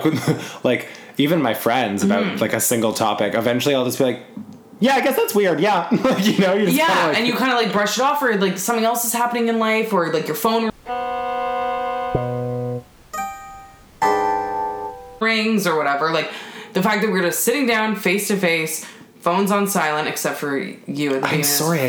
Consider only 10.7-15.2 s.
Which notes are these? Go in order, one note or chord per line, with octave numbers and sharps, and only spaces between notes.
B3 C5
B2
D#5 G5
G#2 D4 B4 G5 A5 C6